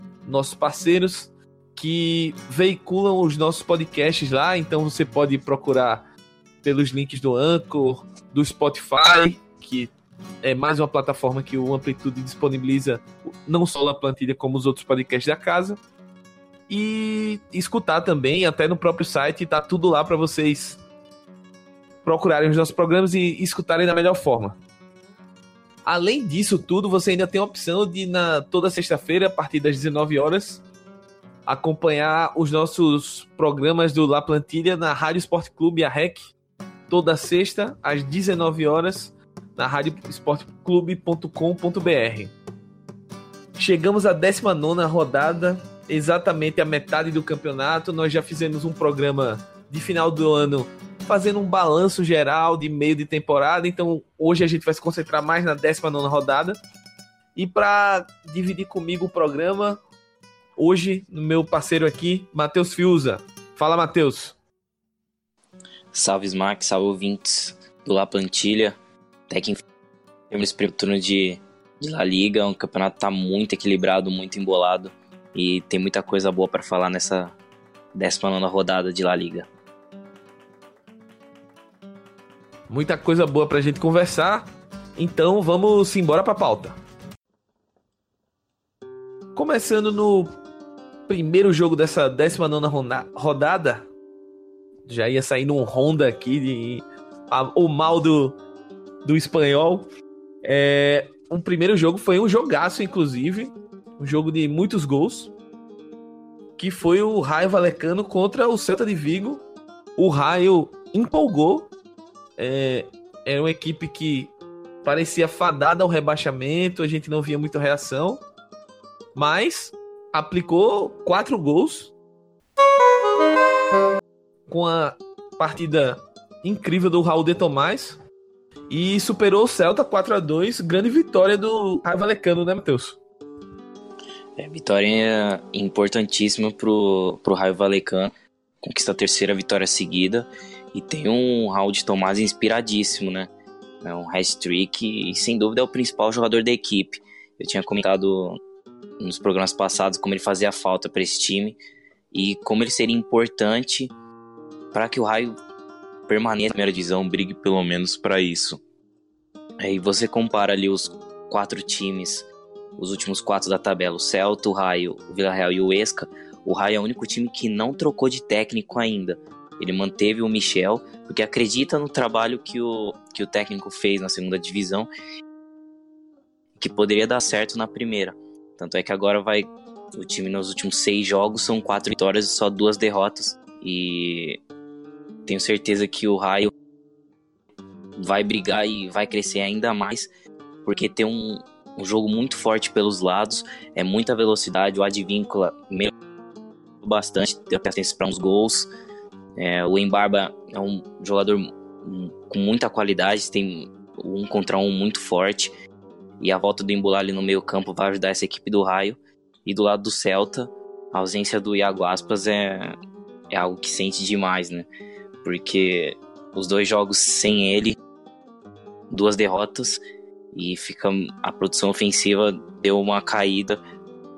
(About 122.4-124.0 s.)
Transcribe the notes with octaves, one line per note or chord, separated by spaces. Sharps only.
C#5
B4
G#4
D#4
C5
G3